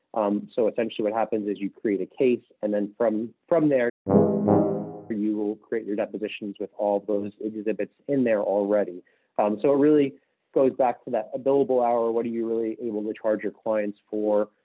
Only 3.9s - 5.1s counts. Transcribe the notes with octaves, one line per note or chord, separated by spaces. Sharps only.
G2 C3 E3 G#3
G#2 C3 E3 G3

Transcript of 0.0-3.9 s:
Um, so essentially what happens is you create a case and then from, from there